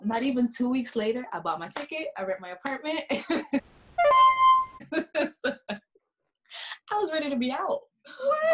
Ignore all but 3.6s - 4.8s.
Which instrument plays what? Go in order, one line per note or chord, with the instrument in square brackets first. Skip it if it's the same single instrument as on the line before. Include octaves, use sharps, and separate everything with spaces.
[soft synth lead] F5
D5
C6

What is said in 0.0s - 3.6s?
Not even two weeks later, I bought my ticket. I rent my apartment.